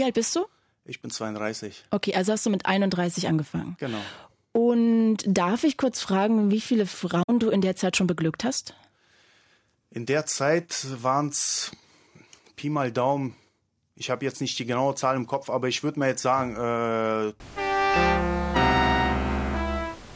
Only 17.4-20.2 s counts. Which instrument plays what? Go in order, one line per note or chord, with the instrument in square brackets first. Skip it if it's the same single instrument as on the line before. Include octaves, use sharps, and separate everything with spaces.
[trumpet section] D4 G4
[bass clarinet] C#2 [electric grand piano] F3 E7
[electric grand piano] B1 C3 [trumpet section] E4 F#5 A#5
[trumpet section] E4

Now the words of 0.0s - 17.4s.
alt bist du? Ich bin 32. Okay, also hast du mit 31 angefangen. Genau. Und darf ich kurz fragen, wie viele Frauen du in der Zeit schon beglückt hast? In der Zeit waren's Pi mal Daumen. Ich habe jetzt nicht die genaue Zahl im Kopf, aber ich würde mal jetzt sagen, äh,